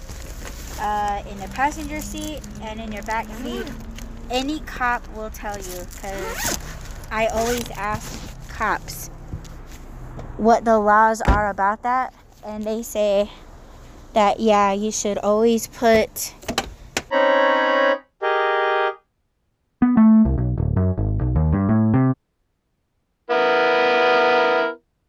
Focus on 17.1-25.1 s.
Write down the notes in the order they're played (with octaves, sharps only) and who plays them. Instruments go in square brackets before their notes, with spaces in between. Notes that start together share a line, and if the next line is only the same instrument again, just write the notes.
[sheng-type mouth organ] C4 C#4 D#4 C#5 A#5 B5
G4 G#4 A#4 D#5
[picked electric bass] B3
A3
C2
B1
D1
F#2
G#1
B1
D#2
G2
A2
C3
[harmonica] B3 E4 A#4